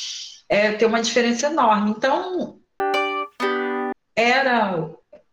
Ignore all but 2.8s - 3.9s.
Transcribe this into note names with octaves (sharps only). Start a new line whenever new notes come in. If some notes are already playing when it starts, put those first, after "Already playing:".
Already playing: D4 G4
D5
B3 D4 G4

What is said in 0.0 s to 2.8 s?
É, tem uma diferença enorme. Então,